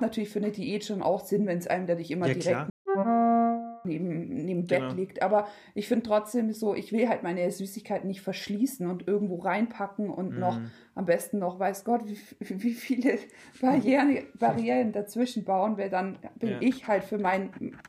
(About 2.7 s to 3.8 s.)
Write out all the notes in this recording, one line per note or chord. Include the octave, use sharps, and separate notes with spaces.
G4
G3
A#3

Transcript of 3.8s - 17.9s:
neben, neben Bett genau. liegt. Aber ich finde trotzdem so, ich will halt meine Süßigkeiten nicht verschließen und irgendwo reinpacken und mhm. noch am besten noch, weiß Gott, wie, wie viele Barrieren, Barrieren dazwischen bauen, weil dann bin ja. ich halt für mein,